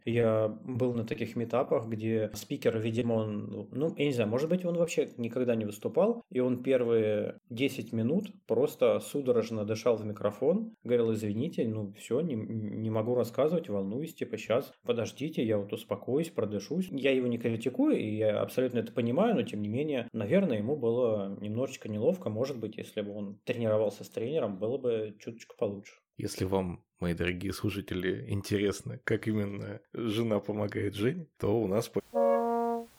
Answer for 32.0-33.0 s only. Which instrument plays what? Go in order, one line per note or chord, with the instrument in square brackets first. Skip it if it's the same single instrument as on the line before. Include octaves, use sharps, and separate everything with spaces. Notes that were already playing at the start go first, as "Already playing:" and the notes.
[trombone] A#3 [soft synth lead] C#5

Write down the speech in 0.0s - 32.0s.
Я был на таких метапах, где спикер, видимо, он, ну, я не знаю, может быть, он вообще никогда не выступал, и он первые 10 минут просто судорожно дышал в микрофон, говорил, извините, ну, все, не, не могу рассказывать, волнуюсь, типа, сейчас, подождите, я вот успокоюсь, продышусь. Я его не критикую, и я абсолютно это понимаю, но, тем не менее, наверное, ему было немножечко неловко, может быть, если бы он тренировался с тренером, было бы немножко получше. Если вам мои дорогие слушатели, интересно, как именно жена помогает Жене, то у нас по